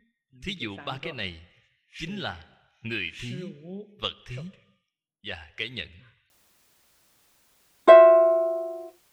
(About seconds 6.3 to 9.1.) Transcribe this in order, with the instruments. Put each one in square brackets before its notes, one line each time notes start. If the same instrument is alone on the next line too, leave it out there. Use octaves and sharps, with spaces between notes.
[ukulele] F4 F#4 C5 E5